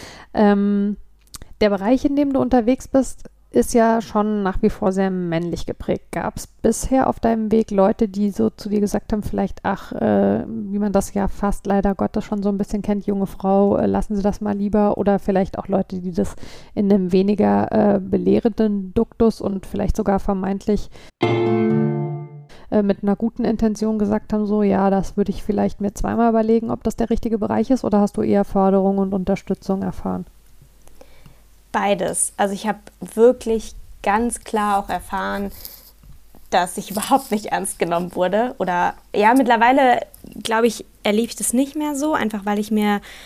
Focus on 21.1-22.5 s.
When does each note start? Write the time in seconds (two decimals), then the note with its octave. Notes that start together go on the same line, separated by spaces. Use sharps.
21.23 A#2 F4 A4
21.46 A3
21.70 D3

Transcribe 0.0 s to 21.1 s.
Ähm, der Bereich, in dem du unterwegs bist, ist ja schon nach wie vor sehr männlich geprägt. Gab es bisher auf deinem Weg Leute, die so zu dir gesagt haben, vielleicht, ach, äh, wie man das ja fast leider Gottes schon so ein bisschen kennt, junge Frau, äh, lassen Sie das mal lieber. Oder vielleicht auch Leute, die das in einem weniger äh, belehrenden Duktus und vielleicht sogar vermeintlich